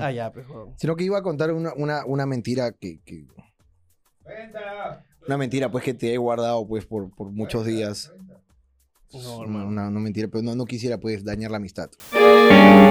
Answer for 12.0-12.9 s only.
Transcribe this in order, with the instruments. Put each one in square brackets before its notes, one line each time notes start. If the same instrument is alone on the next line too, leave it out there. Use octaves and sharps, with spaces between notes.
[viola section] A#3 G#4 D5
[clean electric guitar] G2 C#4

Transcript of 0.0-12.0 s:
Ah, ya, pues. joder. Sino que iba a contar una, una, una mentira que, que- Una mentira, pues, que te he guardado, pues, por, por muchos días. No, una- una mentira, pero no, no quisiera, pues, dañar la amistad.